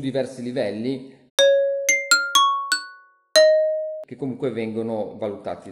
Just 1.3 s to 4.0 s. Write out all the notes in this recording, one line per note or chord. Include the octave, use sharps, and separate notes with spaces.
C#5
C7
F6
C#6
F#6
D#5